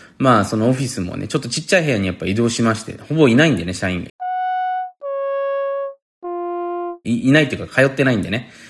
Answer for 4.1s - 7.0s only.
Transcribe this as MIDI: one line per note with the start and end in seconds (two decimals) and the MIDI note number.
4.21 4.86 78
5.04 5.90 73
6.24 6.93 65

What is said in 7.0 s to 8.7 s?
いないっていうか通ってないんでね。